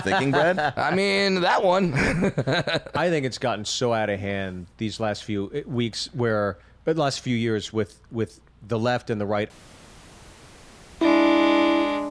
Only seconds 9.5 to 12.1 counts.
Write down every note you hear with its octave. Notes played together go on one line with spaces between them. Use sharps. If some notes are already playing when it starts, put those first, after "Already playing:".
G#3 D4 E4